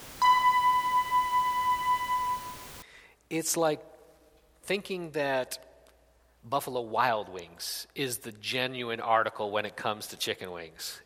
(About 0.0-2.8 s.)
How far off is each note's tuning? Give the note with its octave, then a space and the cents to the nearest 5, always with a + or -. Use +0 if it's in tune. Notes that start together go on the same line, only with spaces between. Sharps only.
B5 +15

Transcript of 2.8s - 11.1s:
It's like thinking that Buffalo Wild Wings is the genuine article when it comes to chicken wings.